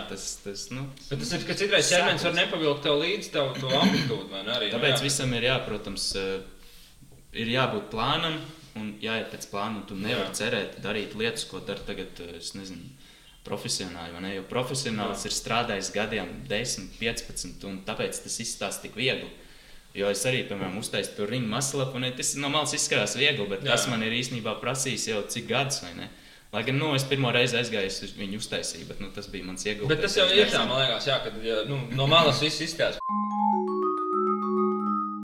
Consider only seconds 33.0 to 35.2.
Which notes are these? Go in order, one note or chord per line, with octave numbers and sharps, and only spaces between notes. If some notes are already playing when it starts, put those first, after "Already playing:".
Already playing: C6
G#3
G#3
G#5
G#3 A5
F#4
D#4 C#6
D#4 D#6
F#4 D#6
G#3 E6
G#3 D#6
F#4 C#6
G#3 D#6
D#4 D#6
E6
D#4 D#6
G#3